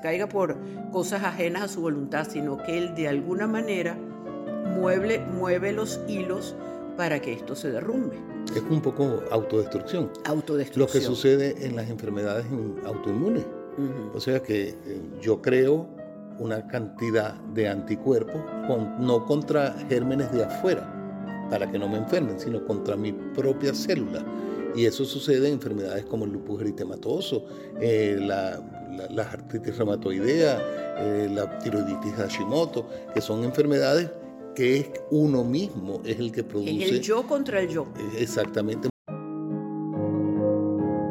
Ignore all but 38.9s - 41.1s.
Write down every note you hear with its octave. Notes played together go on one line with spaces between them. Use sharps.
D#3 G#3 C#4 D#5
D#3 G#3 C#4
G#2 F3 A#3 D#4 C#5
A#4
C#5
A#4
G#2 F3 A#3 D#4
F2 C#3 A#3 C#4 G#4